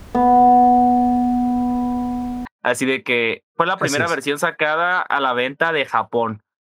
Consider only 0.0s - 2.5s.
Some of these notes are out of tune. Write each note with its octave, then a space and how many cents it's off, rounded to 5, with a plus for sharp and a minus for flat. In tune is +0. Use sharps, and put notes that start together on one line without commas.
B3 -5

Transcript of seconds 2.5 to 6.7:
Así de que fue la primera versión sacada a la venta de Japón.